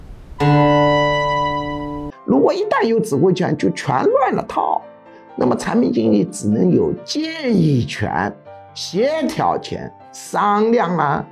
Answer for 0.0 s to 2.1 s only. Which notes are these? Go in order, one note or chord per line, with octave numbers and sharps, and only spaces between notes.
D3 B5